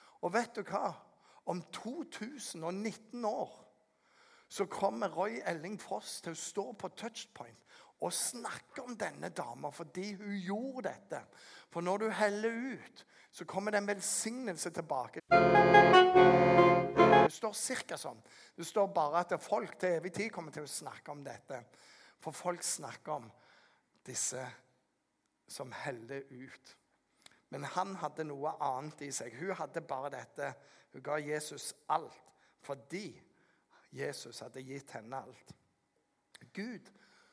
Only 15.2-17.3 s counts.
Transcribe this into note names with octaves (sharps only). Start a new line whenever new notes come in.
D2 C#3 F3 A3 F5
G#4
G#4
F#4
D2 C#3 F3 A3 F#4
F4
D2 C#3 F3 A3 F4
G#4